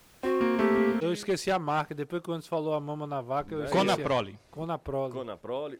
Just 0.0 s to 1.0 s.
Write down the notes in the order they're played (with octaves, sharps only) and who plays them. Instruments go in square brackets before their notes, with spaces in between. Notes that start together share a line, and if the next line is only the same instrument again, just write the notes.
[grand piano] C4 [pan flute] F#4
[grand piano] A#3
[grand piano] A3 [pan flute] G4
[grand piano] A#3